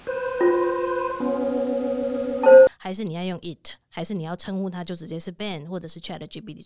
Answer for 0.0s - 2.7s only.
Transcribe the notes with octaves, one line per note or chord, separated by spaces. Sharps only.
B4 C5
F4
B3 C#4
C5 A5